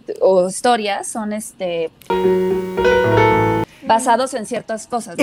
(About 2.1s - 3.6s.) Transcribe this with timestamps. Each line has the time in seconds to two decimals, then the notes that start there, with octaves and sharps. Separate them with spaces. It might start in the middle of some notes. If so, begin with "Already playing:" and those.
Already playing: F#3 A#4
2.24 F#3
2.50 F#3
2.77 F#3 A#4
2.85 B4
2.91 A#4
3.04 A2
3.12 A#4
3.17 A4
3.30 A1